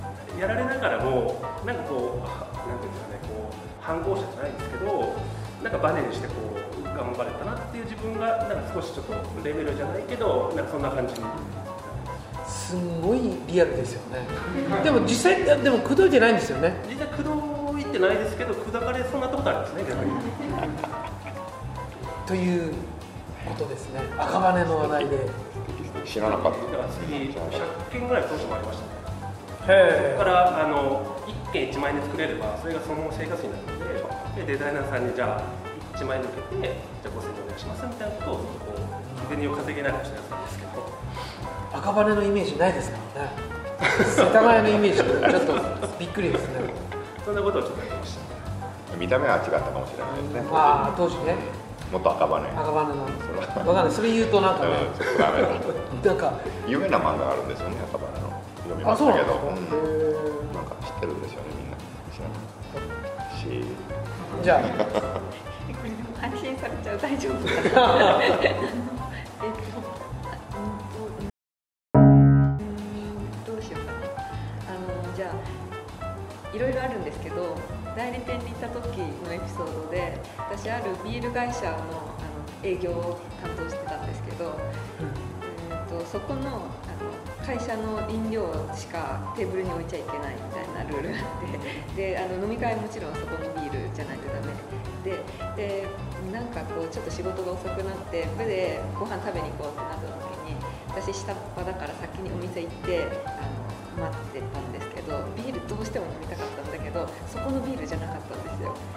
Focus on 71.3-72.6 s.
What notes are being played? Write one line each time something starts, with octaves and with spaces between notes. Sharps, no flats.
C#2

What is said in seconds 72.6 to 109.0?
いろいろあるんですけど代理店に行った時のエピソードで私あるビール会社のあの営業を担当してたんですけど、えー、とそこのあの会社の飲料しかテーブルに置いちゃいけないみたいなルールがあってであの飲み会もちろんそこのビールじゃないとダメ。ででなんかこうちょっと仕事が遅くなって部でご飯食べに行こうってなった時に私下っ端だから先にお店行ってあの待ってたんですけどビールどうしても飲みたかったんだけどどそこのビールじゃなかったんですよ。